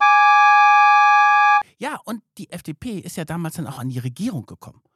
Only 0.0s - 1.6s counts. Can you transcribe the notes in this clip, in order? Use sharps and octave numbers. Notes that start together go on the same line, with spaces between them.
G#5 D6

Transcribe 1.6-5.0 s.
Ja, und die FDP ist ja damals dann auch an die Regierung gekommen.